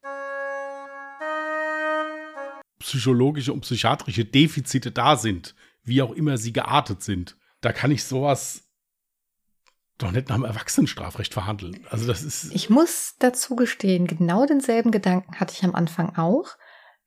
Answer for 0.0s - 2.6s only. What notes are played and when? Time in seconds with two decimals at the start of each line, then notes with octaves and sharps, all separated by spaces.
0.04 C#4 C#5
1.20 D#4 D#5
2.35 C#4 C#5